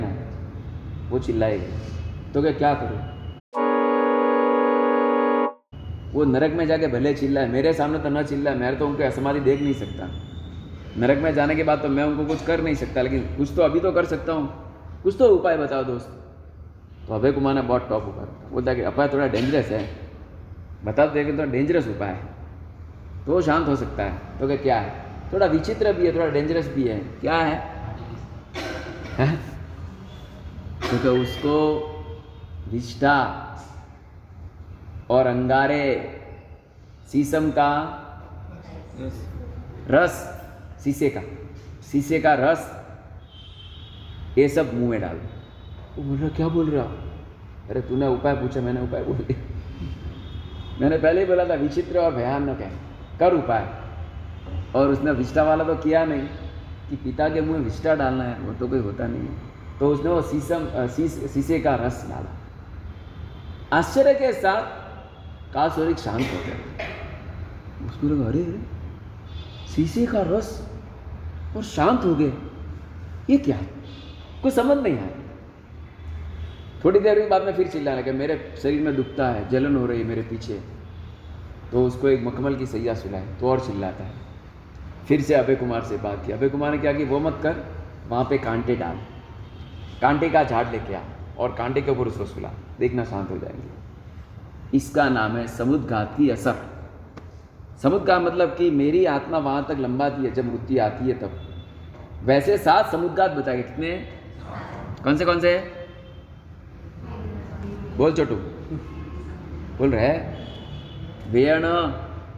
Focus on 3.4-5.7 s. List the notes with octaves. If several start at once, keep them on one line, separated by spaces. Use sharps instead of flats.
B3 D4 G#4 A#4 B4 C#5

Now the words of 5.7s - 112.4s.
वो नरक में जाके भले चिल्लाए मेरे सामने तो न चिल्लाए मैं तो उनके असमाधि देख नहीं सकता। नरक में जाने के बाद तो मैं उनको कुछ कर नहीं सकता लेकिन कुछ तो अभी तो कर सकता हूँ। कुछ तो उपाय बताओ दोस्त। तो अभय कुमार ने बहुत टॉप उपाय बोलता कि अपाय थोड़ा डेंजरस है। बता दो तो डेंजरस उपाय है। तो शांत हो सकता है। तो क्या क्या है? थोड़ा विचित्र भी है थोड़ा डेंजरस भी है। क्या है, क्योंकि तो उसको विष्ठा और अंगारे सीसम का रस। शीशे का। शीशे का रस ये सब मुँह में डाल। वो बोल रहा क्या बोल रहा? अरे तूने उपाय पूछा मैंने उपाय बोल दिया। मैंने पहले ही बोला था विचित्र और भयानक है। कर उपाय। और उसने विष्टा वाला तो किया नहीं कि पिता के मुँह में विष्टा डालना है वो तो कोई होता नहीं है। तो उसने वो शीशम शीशे का रस डाला। आश्चर्य के साथ कासौरिक शांत हो गया। उसको लगा, अरे अरे, शीशे का रस और शांत हो गए। ये क्या है? कोई समझ नहीं आया थोड़ी देर के बाद में फिर चिल्लाने लगा, मेरे शरीर में दुखता है, जलन हो रही है मेरे पीछे। तो उसको एक मखमल की सैया सुलाए तो और चिल्लाता है। फिर से अभय कुमार से बात की। अभय कुमार ने क्या कि वो मत कर, वहाँ पे कांटे डाल। कांटे का झाड़ लेके आ और कांटे के ऊपर उसको सुला। देखना शांत हो जाएँगे। इसका नाम है समुद्घात असर। समुद्घात मतलब कि मेरी आत्मा वहाँ तक लंबाती है, जब मृत्यु आती है तब। वैसे सात समुद्घात बताए कितने? कौन से कौन से? बोल छोटू बोल रहे वेण